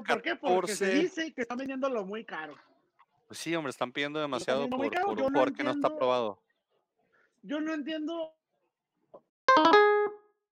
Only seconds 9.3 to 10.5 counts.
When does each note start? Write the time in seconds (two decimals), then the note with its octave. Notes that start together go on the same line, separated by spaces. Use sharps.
9.48 C5
9.57 D#4
9.65 E4
9.73 G#4